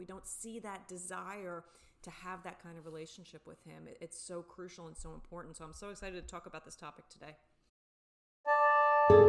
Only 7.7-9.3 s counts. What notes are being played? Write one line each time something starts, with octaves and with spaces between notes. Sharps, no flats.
D5 A5
G#4 A4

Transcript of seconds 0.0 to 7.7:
We don't see that desire to have that kind of relationship with Him. It's so crucial and so important. So I'm so excited to talk about this topic today.